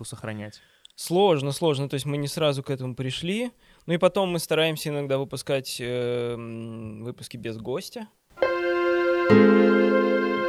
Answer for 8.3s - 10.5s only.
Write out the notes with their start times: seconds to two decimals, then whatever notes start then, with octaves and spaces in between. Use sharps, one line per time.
8.42 F4 C5
9.30 G#3 C4 A4